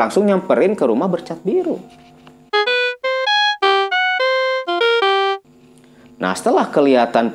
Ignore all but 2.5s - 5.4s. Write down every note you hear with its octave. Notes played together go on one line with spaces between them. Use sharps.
G#4
B4
C5
G#5
G4
F#5
C5
F4
A#4
G4